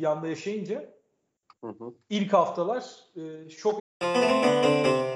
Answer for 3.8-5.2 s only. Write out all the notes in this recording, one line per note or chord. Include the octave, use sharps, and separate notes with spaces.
F3
B3
A3
C4
D3 B3
D3 C4
C3 C4